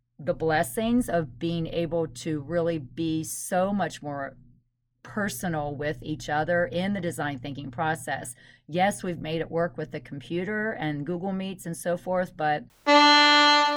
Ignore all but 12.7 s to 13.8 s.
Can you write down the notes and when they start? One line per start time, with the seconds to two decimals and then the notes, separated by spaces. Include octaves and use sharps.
12.88 D4